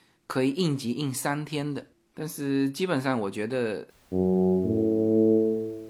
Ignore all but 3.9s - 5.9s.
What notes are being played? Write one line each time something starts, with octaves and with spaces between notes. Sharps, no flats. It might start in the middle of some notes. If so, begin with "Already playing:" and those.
F#2
A2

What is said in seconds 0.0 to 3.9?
可以应急应三天的。但是基本上我觉得。